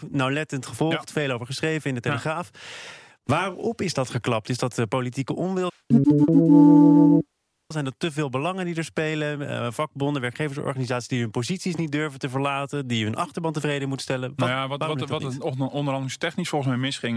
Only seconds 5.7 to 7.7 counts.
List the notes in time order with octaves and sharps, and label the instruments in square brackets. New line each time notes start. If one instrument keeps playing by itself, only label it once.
[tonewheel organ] C#3 [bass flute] A#3
[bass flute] D4
[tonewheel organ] D3
[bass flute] D4
[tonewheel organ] E3
[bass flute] C#4
D4